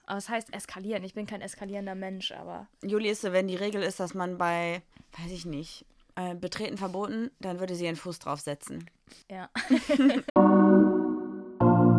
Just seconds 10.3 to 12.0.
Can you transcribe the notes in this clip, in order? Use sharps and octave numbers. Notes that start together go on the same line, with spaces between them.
G3 B3 D#4 F#4
A#2 F3 A#3 D4 F4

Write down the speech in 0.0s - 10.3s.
Aber es heißt eskalieren. Ich bin kein eskalierender Mensch, aber Juli ist so, wenn die Regel ist, dass man bei, weiß ich nicht, äh, Betreten verboten, dann würde sie ihren Fuß draufsetzen. ja.